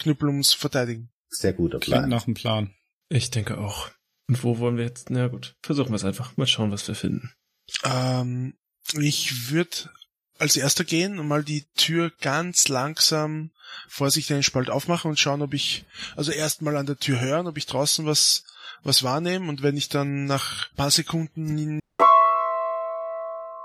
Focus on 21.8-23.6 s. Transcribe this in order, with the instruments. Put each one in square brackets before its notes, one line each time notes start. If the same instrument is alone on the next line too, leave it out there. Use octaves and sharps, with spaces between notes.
[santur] E5 C6 C#6